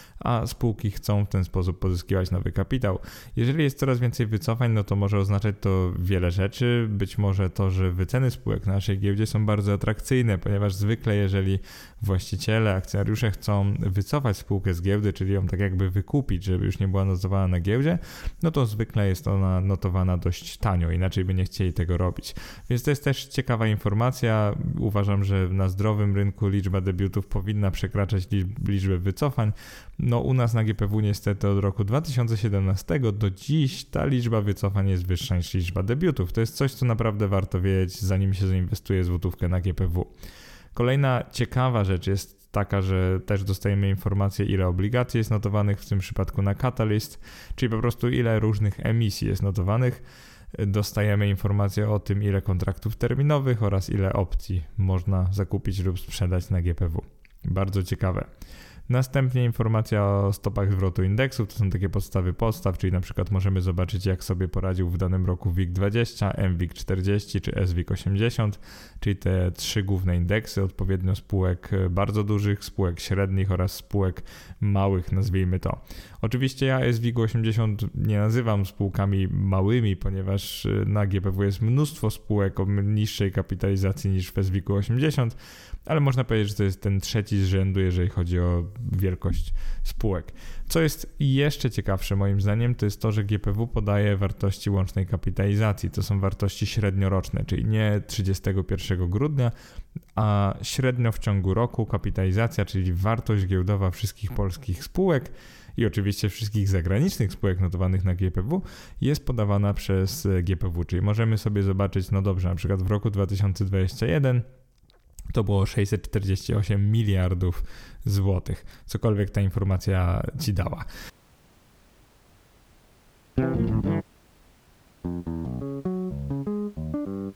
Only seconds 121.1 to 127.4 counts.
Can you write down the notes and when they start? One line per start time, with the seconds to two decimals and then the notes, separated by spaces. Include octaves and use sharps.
123.38 C3 E3
123.53 B1 A2 F3 A#3
123.67 D1 G#1 A2
123.84 G2 D3 E3
125.05 F2
125.27 E2
125.45 B1
125.61 C#3
125.85 F#3
126.11 C#2
126.30 C#3
126.47 G#3
126.77 D#2
126.94 D4
127.06 G2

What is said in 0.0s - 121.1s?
a spółki chcą w ten sposób pozyskiwać nowy kapitał. Jeżeli jest coraz więcej wycofań, no to może oznaczać to wiele rzeczy. Być może to, że wyceny spółek na naszej giełdzie są bardzo atrakcyjne, ponieważ zwykle jeżeli właściciele, akcjonariusze chcą wycofać spółkę z giełdy, czyli ją tak jakby wykupić, żeby już nie była notowana na giełdzie, no to zwykle jest ona notowana dość tanio, inaczej by nie chcieli tego robić. Więc to jest też ciekawa informacja. Uważam, że na zdrowym rynku liczba debiutów powinna przekraczać liczbę wycofań. No u nas na GPW niestety od roku 2017 do dziś ta liczba wycofań jest wyższa niż liczba debiutów. To jest coś, co naprawdę warto wiedzieć, zanim się zainwestuje złotówkę na GPW. Kolejna ciekawa rzecz jest taka, że też dostajemy informację, ile obligacji jest notowanych, w tym przypadku na Catalyst, czyli po prostu ile różnych emisji jest notowanych. Dostajemy informację o tym, ile kontraktów terminowych oraz ile opcji można zakupić lub sprzedać na GPW. Bardzo ciekawe. Następnie informacja o stopach zwrotu indeksu, to są takie podstawy podstaw, czyli na przykład możemy zobaczyć jak sobie poradził w danym roku WIG20, MWIG40 czy SWIG80, czyli te trzy główne indeksy, odpowiednio spółek bardzo dużych, spółek średnich oraz spółek małych, nazwijmy to. Oczywiście ja SWIG80 nie nazywam spółkami małymi, ponieważ na GPW jest mnóstwo spółek o niższej kapitalizacji niż w SWIG80, ale można powiedzieć, że to jest ten trzeci z rzędu, jeżeli chodzi o wielkość spółek. Co jest jeszcze ciekawsze moim zdaniem, to jest to, że GPW podaje wartości łącznej kapitalizacji. To są wartości średnioroczne, czyli nie 31 grudnia, a średnio w ciągu roku kapitalizacja, czyli wartość giełdowa wszystkich polskich spółek i oczywiście wszystkich zagranicznych spółek notowanych na GPW jest podawana przez GPW, czyli możemy sobie zobaczyć, no dobrze, na przykład w roku 2021 to było 648 miliardów złotych, cokolwiek ta informacja ci dała.